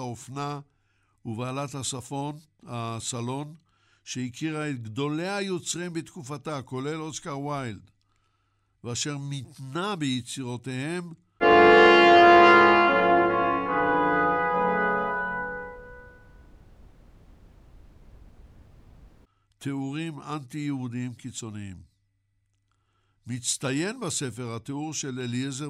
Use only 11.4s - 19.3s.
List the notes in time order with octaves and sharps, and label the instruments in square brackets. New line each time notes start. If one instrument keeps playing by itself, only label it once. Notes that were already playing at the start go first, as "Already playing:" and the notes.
Already playing: [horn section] F#2 D3 G#3 B3 C#4 F4
A2 G#3 B3
A2 F#3 B3 C#4 F4
C#4 F4
F#2 D3 F3 G#4 B4
C#3 F#3 A3